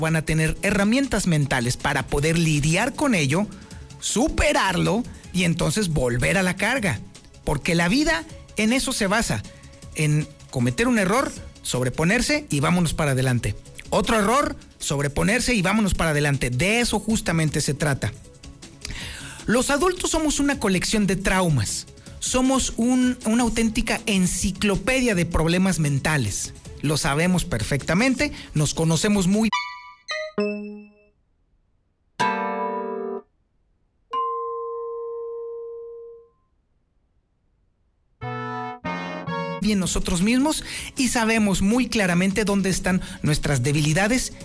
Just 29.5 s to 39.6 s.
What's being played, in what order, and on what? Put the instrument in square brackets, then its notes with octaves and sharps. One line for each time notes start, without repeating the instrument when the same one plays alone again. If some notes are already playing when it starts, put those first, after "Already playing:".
[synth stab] B5 D6 C#7
D#5 B6 C7
G#3 E7
[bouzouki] G3 A#3 B3 A4
[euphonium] A#4 [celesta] C6
[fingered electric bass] B2 [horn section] B3 A4
[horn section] F#2 A2 D#4 [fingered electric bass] F3 C4
[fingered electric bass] E3 F3 B3 [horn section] A#4 C#5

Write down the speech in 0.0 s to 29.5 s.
van a tener herramientas mentales para poder lidiar con ello, superarlo y entonces volver a la carga. Porque la vida en eso se basa, en cometer un error, sobreponerse y vámonos para adelante. Otro error, sobreponerse y vámonos para adelante. De eso justamente se trata. Los adultos somos una colección de traumas. Somos una auténtica enciclopedia de problemas mentales. Lo sabemos perfectamente, nos conocemos muy